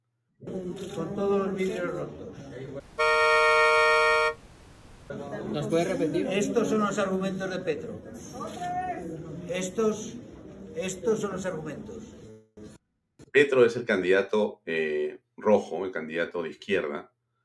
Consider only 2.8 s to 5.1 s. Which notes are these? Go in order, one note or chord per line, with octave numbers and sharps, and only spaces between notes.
A#4 D#5 C#6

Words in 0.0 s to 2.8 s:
Con todos los vidrios rotos.